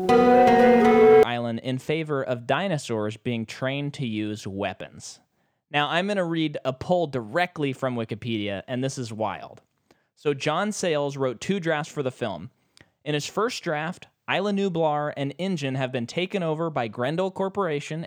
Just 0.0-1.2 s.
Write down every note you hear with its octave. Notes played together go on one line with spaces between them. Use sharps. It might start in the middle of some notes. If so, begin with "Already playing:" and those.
Already playing: F#3
B3 A#4
B4
C5
A#3
B4
G#4
B3 A4